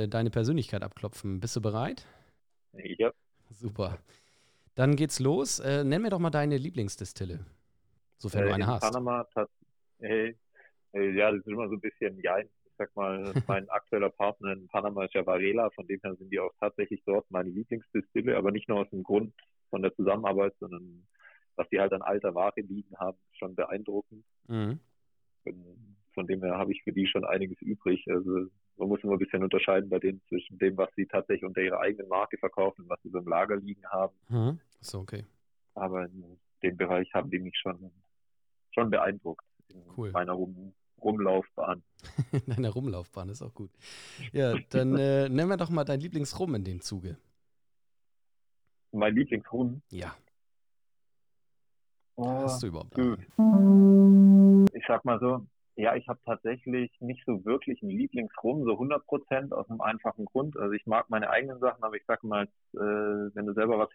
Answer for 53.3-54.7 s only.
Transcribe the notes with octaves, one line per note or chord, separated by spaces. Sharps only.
A3
G3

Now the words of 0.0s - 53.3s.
äh, deine Persönlichkeit abklopfen. Bist du bereit? Ja. Super. Dann geht's los. Äh, nenn mir doch mal deine Lieblingsdistille, sofern du äh, eine hast. Panama, äh, ja, das ist immer so ein bisschen, ja, sag mal, mein aktueller Partner in Panama ist ja Varela, von dem her sind die auch tatsächlich dort meine Lieblingsdistille, aber nicht nur aus dem Grund von der Zusammenarbeit, sondern was die halt an alter Ware liegen haben, ist schon beeindruckend. Mhm. Von dem her habe ich für die schon einiges übrig. Also man muss immer ein bisschen unterscheiden bei denen zwischen dem, was sie tatsächlich unter ihrer eigenen Marke verkaufen und was sie so im Lager liegen haben. Mhm. So, okay. Aber in dem Bereich haben die mich schon, schon beeindruckt in cool. meiner Rumlaufbahn. Deine Rumlaufbahn ist auch gut. Ja, dann äh, nenn mir doch mal dein Lieblingsrum in dem Zuge. Mein Lieblingsrum? Ja. Oh, Hast du überhaupt einen?